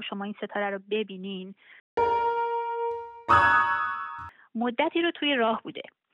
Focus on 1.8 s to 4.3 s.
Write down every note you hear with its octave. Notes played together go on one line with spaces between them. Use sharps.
A#4
A#5 C#6 D#6 E6 F#6 G#6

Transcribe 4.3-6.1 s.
مدتی رو توی راه بوده.